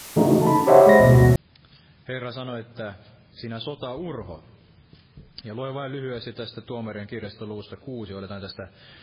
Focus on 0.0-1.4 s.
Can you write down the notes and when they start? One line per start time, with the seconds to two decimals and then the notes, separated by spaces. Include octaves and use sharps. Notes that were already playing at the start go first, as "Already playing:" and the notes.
0.16 C#3 E3 A3 D4 D#4 F#4
0.42 A5 B5
0.67 G4 C5 C#5 D#5 E5 F#5
0.87 G#3 A#6
0.99 A1 D2 B2 F#4